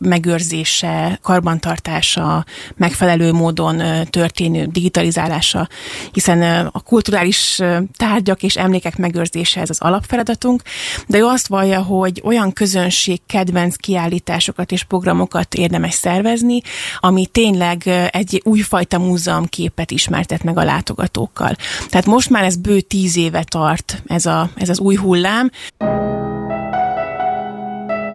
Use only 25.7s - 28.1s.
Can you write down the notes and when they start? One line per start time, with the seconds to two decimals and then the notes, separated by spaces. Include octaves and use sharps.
25.81 C#2 C3 E3 G#3 D#5
26.50 E5
26.73 F#5
26.97 E5
27.20 F#5
27.89 E5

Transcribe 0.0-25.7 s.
megőrzése, karbantartása, megfelelő módon történő digitalizálása, hiszen a kulturális tárgyak és emlékek megőrzése ez az alapfeladatunk, de ő azt vallja, hogy olyan közönség kedvenc kiállításokat és programokat érdemes szervezni, ami tényleg egy újfajta múzeumképet ismertet meg a látogatókkal. Tehát most már ez bő tíz éve tart ez, a, ez az új hullám.